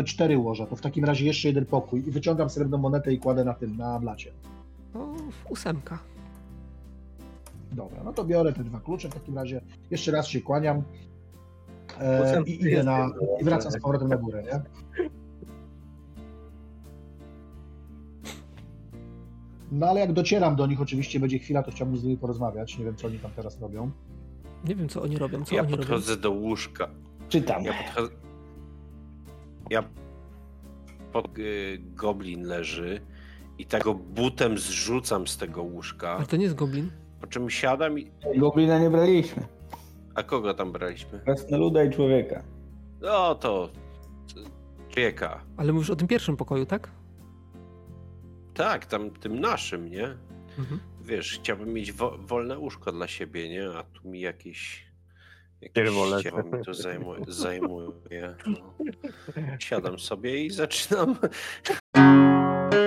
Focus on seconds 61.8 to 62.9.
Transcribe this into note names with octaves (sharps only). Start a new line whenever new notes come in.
F#2 C#3 F#3 C#4
G#3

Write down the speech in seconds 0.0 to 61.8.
cztery łoża. To w takim razie jeszcze jeden pokój. I wyciągam srebrną monetę i kładę na tym, na blacie. No, ósemka. Dobra, no to biorę te dwa klucze w takim razie. Jeszcze raz się kłaniam. E, I idę na... I wracam z powrotem na górę, nie? No ale jak docieram do nich, oczywiście będzie chwila, to chciałbym z nimi porozmawiać. Nie wiem, co oni tam teraz robią. Nie wiem, co oni robią, co Ja oni robią. podchodzę do łóżka. Czytam. Ja podchodzę. Ja. Pod, y, goblin leży i tego butem zrzucam z tego łóżka. Ale to nie jest goblin. Po czym siadam i. Goblina nie braliśmy. A kogo tam braliśmy? Krasnoluda i człowieka. No to. Człowieka. Ale mówisz o tym pierwszym pokoju, tak? Tak, tam tym naszym, nie? Mhm. Wiesz, chciałbym mieć wo wolne łóżko dla siebie, nie? A tu mi jakieś. Jakieś mi to zajmuje. zajmuje. No. Siadam sobie i zaczynam